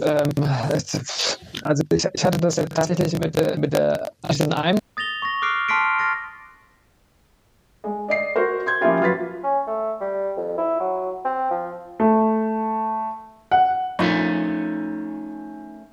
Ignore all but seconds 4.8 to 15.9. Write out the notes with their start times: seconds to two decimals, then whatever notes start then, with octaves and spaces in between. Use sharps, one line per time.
4.97 D#6 A6 A#6 F7 G7
5.22 C#6 A#6
5.42 D6 D#6 F6 F#6 C7 D7
5.69 A5 C6 F6 B6 C7 D7
5.99 F6 A6 A#6 D7
7.84 G#3
8.08 D5 D#5 C7
8.36 F#4 A#4 C5
8.66 C6 G6 G#6
8.81 F3 A#3 C#4 E4 F4 G4
9.01 F#3 F4 B4 A6 B6
9.43 C#4
9.67 A3
10.01 G3
10.37 F2
10.58 E4
10.80 F#3
11.25 C4
11.51 F3
12.00 A3
13.51 F#5
13.99 A#1 A3 C#4 D#4 F4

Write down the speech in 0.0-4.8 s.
Ähm, also ich, ich, hatte das ja tatsächlich mit der, mit der, ob ich an einem